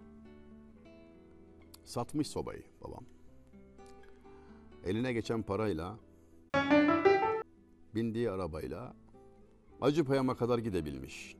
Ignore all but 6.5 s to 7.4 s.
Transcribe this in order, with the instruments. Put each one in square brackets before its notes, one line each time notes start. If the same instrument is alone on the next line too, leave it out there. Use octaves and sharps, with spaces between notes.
[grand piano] C#4
D4
E4
G4
A4